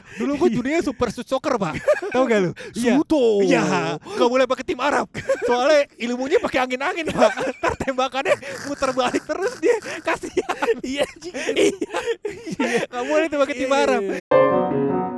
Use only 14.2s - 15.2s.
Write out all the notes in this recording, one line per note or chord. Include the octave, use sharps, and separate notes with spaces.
C#3 C5 D5
F#3 B3
C#3
F#3 B3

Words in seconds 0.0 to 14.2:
Dulu gua judinya super soccer, Pak. Tahu gak lu? Iya. Suto. Iya, gak boleh pakai tim Arab. Soalnya ilmunya pakai angin-angin, Pak. Ntar tembakannya muter balik terus dia kasihan. Iya anjing. Gak boleh tuh pakai tim Arab.